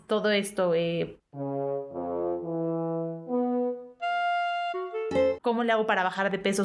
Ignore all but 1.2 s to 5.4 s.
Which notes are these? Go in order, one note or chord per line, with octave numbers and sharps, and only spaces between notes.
C#3
F2
E3
B3
F5
F#4
A4
C#4 A4 C5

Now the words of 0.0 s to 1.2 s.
todo esto, eh,